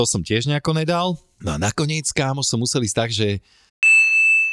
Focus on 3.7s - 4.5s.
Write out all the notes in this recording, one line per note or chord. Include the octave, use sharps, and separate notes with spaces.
E7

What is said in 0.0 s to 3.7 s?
som tiež nejako nedal. No a nakoniec, kámo, som musel ísť tak, že